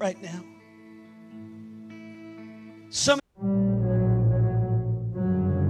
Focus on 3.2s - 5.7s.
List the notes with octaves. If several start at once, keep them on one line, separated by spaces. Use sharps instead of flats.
A#1 A2 G3
F#3
F#3
G1 F#2 C#3 F#3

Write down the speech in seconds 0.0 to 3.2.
right now. Some